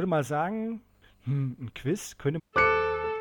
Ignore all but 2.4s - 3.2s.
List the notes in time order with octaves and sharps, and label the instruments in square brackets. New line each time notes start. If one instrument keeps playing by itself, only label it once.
[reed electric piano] D#2 C5 F#6 [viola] A4 [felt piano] D6 C#7